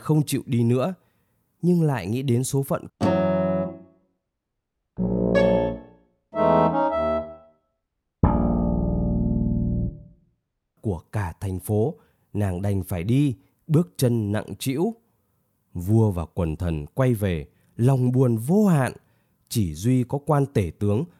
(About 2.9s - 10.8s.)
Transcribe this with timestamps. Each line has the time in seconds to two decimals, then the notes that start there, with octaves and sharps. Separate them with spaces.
3.01 F#2 B2 D#3 E3 F#3
4.98 A#1 F#3
5.35 A4 C#5
6.35 E2 E3 G#3 A3 D#4 E5
6.71 C#4 D#4
6.91 D#2 E5
8.23 D#1 A#1 G3